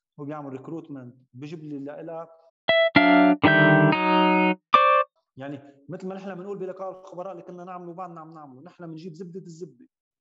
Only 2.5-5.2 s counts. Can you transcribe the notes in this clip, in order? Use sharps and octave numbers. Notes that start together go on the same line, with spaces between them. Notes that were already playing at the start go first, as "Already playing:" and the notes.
E5
F#3 D4 E5 F5 F6
D3 D#3 G3 E5 G6
F#3 D#4
C5 D5 C#6 D6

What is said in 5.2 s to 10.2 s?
يعني مثل ما نحن بنقول بلقاء الخبراء اللي كنا نعمله وبعدنا عم نعمله. نحن بنجيب زبدة الزبدة.